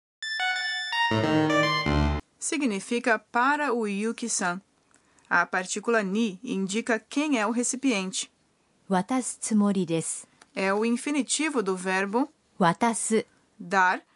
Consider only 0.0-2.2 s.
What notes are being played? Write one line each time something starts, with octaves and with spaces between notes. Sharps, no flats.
A6
F#5
A6
A#5
A2
D#3
D5
C6
D2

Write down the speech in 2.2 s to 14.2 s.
significa para o Yuki-san. A partícula ni indica quem é o recipiente. Watasu tsumori. É o infinitivo do verbo watasu, dar,